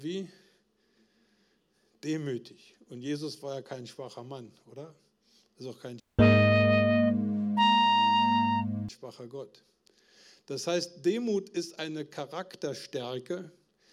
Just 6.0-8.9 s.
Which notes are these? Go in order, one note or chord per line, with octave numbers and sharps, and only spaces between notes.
G#2 G#3 A#3 D#5
A#5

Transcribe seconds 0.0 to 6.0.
wie demütig. Und Jesus war ja kein schwacher Mann, oder? Ist auch kein